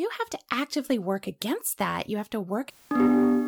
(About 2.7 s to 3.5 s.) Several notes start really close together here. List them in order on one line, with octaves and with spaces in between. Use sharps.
D4 B3 G4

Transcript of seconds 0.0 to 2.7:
you have to actively work against that. You have to work